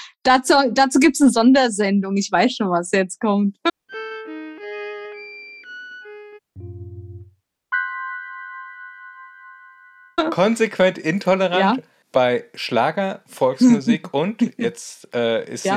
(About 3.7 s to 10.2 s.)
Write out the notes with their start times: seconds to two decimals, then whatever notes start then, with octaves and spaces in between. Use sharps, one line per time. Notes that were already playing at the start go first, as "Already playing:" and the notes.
3.90 A4 G6
4.26 D#4
4.60 G#4 D#5
5.14 D7
5.66 F#6
6.03 G#4
6.56 F#2 A2 F4
7.72 C6 F#6 G6 B6